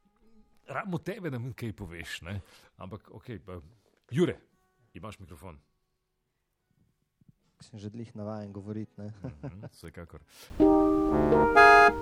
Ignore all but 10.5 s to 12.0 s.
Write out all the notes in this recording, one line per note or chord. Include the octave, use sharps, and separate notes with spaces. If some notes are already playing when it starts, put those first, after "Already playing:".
D#4 G4
D2
A#4
G#4 F5 G#5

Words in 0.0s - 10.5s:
Rabimo tebe, da mi kaj poveš. Ne? Ampak, ok, pa, Jure, imaš mikrofon. Sem že dlih navaden govoriti. ne. Mhm, Vsekakor.